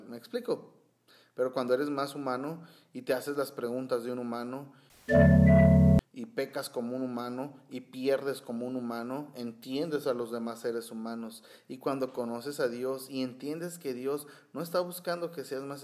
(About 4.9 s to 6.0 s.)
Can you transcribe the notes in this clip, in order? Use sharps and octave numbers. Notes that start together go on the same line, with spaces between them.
E2 D3 F#3 A3 D5
E5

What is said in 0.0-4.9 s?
¿Me explico? Pero cuando eres más humano y te haces las preguntas de un humano,